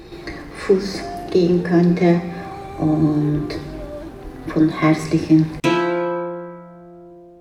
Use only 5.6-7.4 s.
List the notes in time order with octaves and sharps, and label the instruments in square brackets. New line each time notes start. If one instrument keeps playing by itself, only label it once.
[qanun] F3 E4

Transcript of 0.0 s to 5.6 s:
Fuß gehen könnte. Und von herzlichen